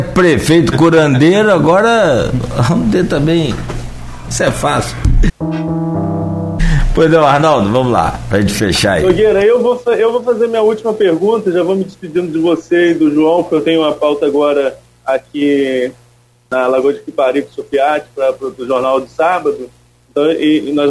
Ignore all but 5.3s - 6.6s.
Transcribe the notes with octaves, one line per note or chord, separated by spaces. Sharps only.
E3 D#4
E3
G2
G2